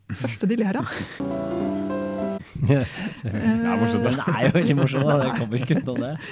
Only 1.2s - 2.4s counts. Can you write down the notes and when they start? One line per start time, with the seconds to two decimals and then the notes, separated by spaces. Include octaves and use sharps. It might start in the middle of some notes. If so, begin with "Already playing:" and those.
Already playing: E2 C#3 G3 C#4
1.31 E4
1.50 F4
1.60 G2 G3 E4
1.90 C5
2.18 G3 E5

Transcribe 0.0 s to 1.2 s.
første de ler av.